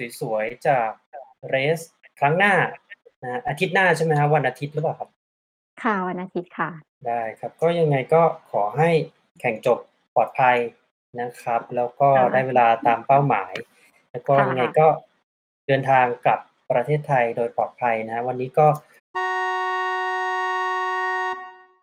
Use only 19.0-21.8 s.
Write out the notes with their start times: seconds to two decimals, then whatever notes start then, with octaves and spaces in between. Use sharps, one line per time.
19.15 F#4 A#5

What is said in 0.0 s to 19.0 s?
สวยๆจาก Race ครั้งหน้านะครับอาทิตย์หน้าใช่ไหมครับวันอาทิตย์หรือเปล่าครับ?ค่ะวันอาทิตย์ค่ะได้ครับ ก็ยังไงก็ขอให้แข่งจบปลอดภัยนะครับ แล้วก็ค่ะได้เวลาตามเป้าหมายแล้วก็ค่ะยังไงก็เดินทางกลับประเทศไทยโดยปลอดภัยนะครับวันนี้ก็